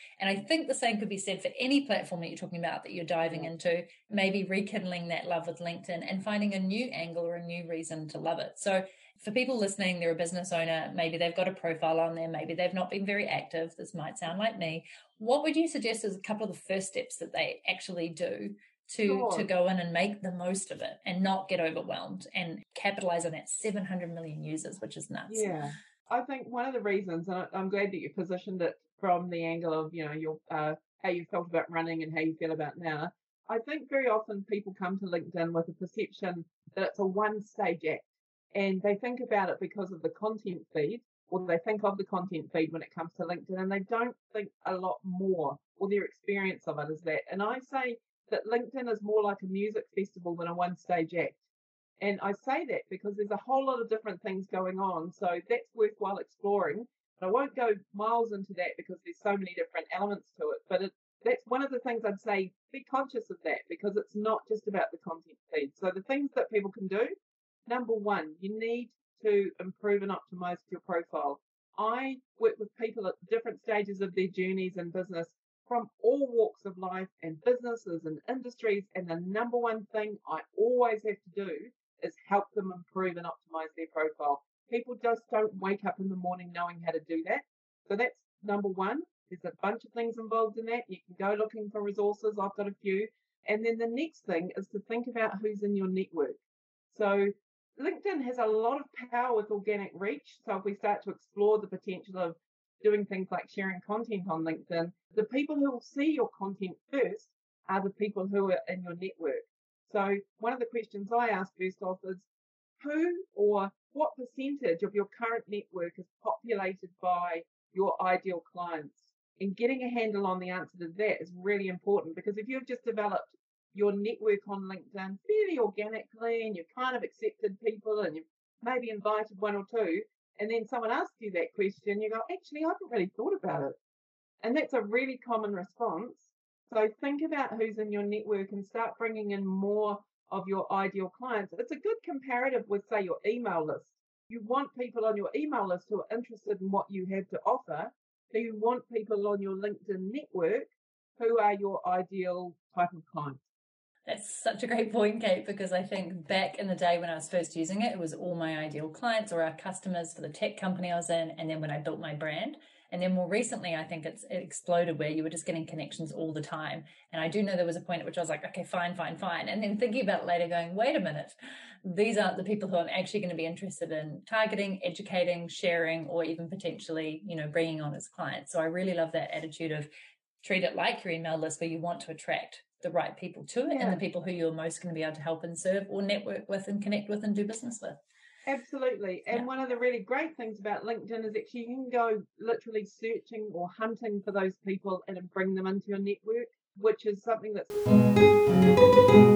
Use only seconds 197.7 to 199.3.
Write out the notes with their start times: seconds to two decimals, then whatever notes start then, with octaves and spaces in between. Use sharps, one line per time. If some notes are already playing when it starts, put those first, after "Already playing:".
Already playing: G#4
197.86 B2 G#3
198.16 G#4
198.47 C#3 F#3
198.62 G#4
198.77 B4
198.93 B4
199.08 B2 G#3 G#4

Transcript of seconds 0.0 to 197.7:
And I think the same could be said for any platform that you're talking about that you're diving into, maybe rekindling that love with LinkedIn and finding a new angle or a new reason to love it. So for people listening, they're a business owner. Maybe they've got a profile on there. Maybe they've not been very active. This might sound like me. What would you suggest as a couple of the first steps that they actually do to sure. to go in and make the most of it and not get overwhelmed and capitalize on that 700 million users which is nuts. Yeah. I think one of the reasons and i'm glad that you positioned it from the angle of you know your uh, how you felt about running and how you feel about now. I think very often people come to linkedin with a perception that it's a one stage act and they think about it because of the content feed or they think of the content feed when it comes to linkedin and they don't think a lot more or their experience of it is that. And i say that LinkedIn is more like a music festival than a one stage act. And I say that because there's a whole lot of different things going on. So that's worthwhile exploring. But I won't go miles into that because there's so many different elements to it. But it, that's one of the things I'd say be conscious of that because it's not just about the content feed. So the things that people can do, number one, you need to improve and optimize your profile. I work with people at different stages of their journeys in business from all walks of life and businesses and industries. And the number one thing I always have to do is help them improve and optimize their profile. People just don't wake up in the morning knowing how to do that. So that's number one. There's a bunch of things involved in that. You can go looking for resources. I've got a few. And then the next thing is to think about who's in your network. So LinkedIn has a lot of power with organic reach. So if we start to explore the potential of doing things like sharing content on LinkedIn, the people who will see your content first are the people who are in your network. So one of the questions I ask first off is who or what percentage of your current network is populated by your ideal clients? And getting a handle on the answer to that is really important because if you've just developed your network on LinkedIn fairly organically and you've kind of accepted people and you've maybe invited one or two, and then someone asks you that question, you go, actually, I haven't really thought about it. And that's a really common response. So think about who's in your network and start bringing in more of your ideal clients. It's a good comparative with, say, your email list. You want people on your email list who are interested in what you have to offer. So you want people on your LinkedIn network who are your ideal type of clients. That's such a great point, Kate, because I think back in the day when I was first using it, it was all my ideal clients or our customers for the tech company I was in. And then when I built my brand, and then more recently, I think it's it exploded where you were just getting connections all the time. And I do know there was a point at which I was like, okay, fine, fine, fine. And then thinking about it later, going, wait a minute, these aren't the people who I'm actually going to be interested in targeting, educating, sharing, or even potentially, you know, bringing on as clients. So I really love that attitude of treat it like your email list where you want to attract the right people to it yeah. and the people who you're most going to be able to help and serve or network with and connect with and do business with. Absolutely. And yeah. one of the really great things about LinkedIn is actually you can go literally searching or hunting for those people and bring them into your network, which is something that's